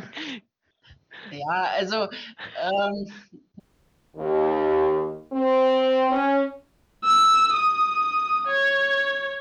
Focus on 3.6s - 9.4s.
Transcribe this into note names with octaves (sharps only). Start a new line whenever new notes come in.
D#2
C4
C#4
E6
D#6
C#5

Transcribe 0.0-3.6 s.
ja, also ähm,